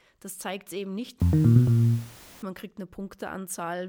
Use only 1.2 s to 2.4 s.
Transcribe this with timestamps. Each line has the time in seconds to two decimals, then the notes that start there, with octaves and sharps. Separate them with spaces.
1.22 F2
1.33 D#3
1.44 A#2
1.56 B2
1.67 A#2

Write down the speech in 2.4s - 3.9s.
Man kriegt eine Punkteanzahl.